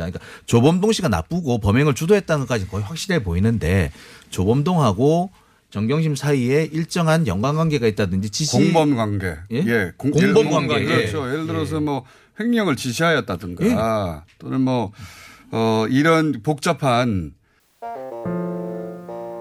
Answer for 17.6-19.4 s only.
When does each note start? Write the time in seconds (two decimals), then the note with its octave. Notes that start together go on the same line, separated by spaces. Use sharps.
17.82 A#3
17.96 C3
18.11 A#2
18.25 A2 F3
19.08 A#2